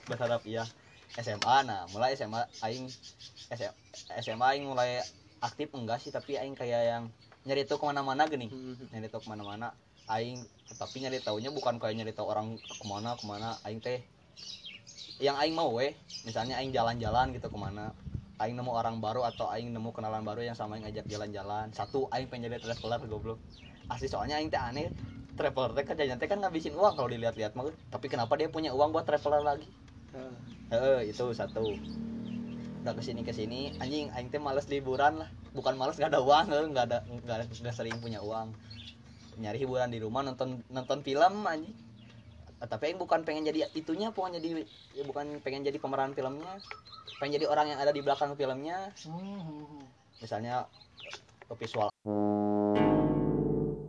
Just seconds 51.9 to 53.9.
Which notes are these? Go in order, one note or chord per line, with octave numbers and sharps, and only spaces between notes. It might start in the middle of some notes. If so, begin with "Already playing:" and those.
G#2
G#1 E2 D3 A3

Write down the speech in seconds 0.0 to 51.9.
berharap iya. SMA nah, mulai SMA aing SMA, SMA aing mulai aktif enggak sih tapi aing kayak yang nyari tahu ke mana-mana gini. Hmm. nyari tahu ke mana-mana aing tapi nyari taunya bukan kayak nyari tahu orang ke mana ke mana. Aing teh yang aing mau weh misalnya aing jalan-jalan gitu ke mana. Aing nemu orang baru atau aing nemu kenalan baru yang sama aing ngajak jalan-jalan. Satu aing pengen jadi traveler goblok. Asli soalnya aing teh aneh traveler teh kerjanya teh kan ngabisin uang kalau dilihat-lihat mah. Tapi kenapa dia punya uang buat traveler lagi? Eh, Heeh, itu satu. Udah ke sini ke sini, anjing, aing teh males liburan lah. Bukan males gak ada uang, nggak ada nggak ada- nggak sering punya uang. Nyari hiburan di rumah nonton nonton film anjing. Eh, Tapi aing bukan pengen jadi itunya, bukan jadi ya bukan pengen jadi pemeran filmnya. Pengen jadi orang yang ada di belakang filmnya. Misalnya visual